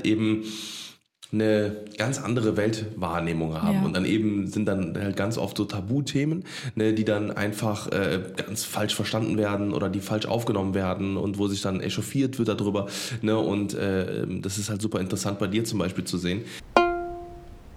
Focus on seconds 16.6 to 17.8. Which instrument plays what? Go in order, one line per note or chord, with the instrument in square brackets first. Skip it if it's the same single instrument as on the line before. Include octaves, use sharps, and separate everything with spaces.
[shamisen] F4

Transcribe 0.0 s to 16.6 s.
eben eine ganz andere Weltwahrnehmung haben Ja. und dann eben sind dann halt ganz oft so Tabuthemen, ne, die dann einfach äh, ganz falsch verstanden werden oder die falsch aufgenommen werden und wo sich dann echauffiert wird darüber. Ne, und äh, das ist halt super interessant bei dir zum Beispiel zu sehen.